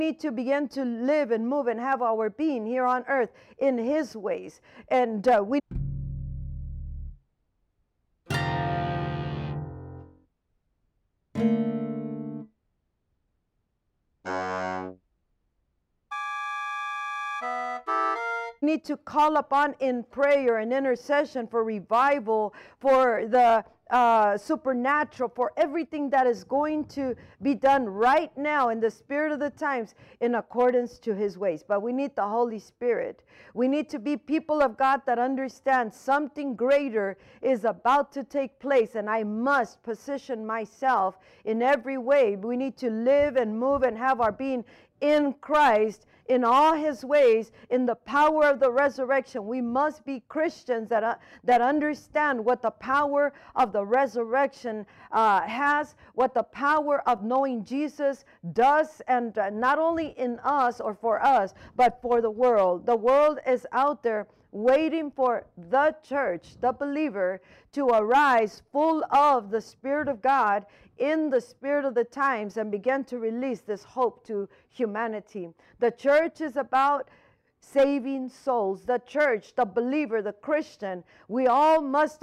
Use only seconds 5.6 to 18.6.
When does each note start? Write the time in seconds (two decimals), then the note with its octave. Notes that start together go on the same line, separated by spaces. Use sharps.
5.71 D1 C#3
8.30 F1 D2 F3 G4 F5 A#5 A6
11.35 D3 A3 A#3
14.26 F#2
16.12 G#5 D6
17.42 B3 E5
17.87 E4 G4 A4
18.15 A#4 F5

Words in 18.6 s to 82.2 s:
need to call upon in prayer and intercession for revival, for the uh, supernatural, for everything that is going to be done right now in the spirit of the times in accordance to his ways. But we need the Holy Spirit. We need to be people of God that understand something greater is about to take place, and I must position myself in every way. We need to live and move and have our being in Christ in all his ways in the power of the resurrection. We must be Christians that, uh, that understand what the power of the resurrection uh, has, what the power of knowing Jesus does, and uh, not only in us or for us, but for the world. The world is out there waiting for the church, the believer, to arise full of the Spirit of God in the spirit of the times and begin to release this hope to humanity. The church is about saving souls. The church, the believer, the Christian, we all must